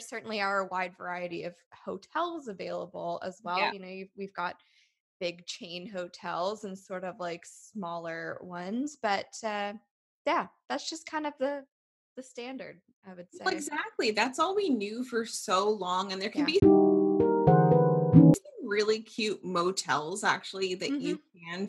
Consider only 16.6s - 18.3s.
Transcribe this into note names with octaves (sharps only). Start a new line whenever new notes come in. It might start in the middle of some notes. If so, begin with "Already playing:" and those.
G3 D#4 E4 F#4 G4
A#4
D3 E3 G#4 C5 F#5
B4
D#3 E3 A#3 C4 C#4 D#4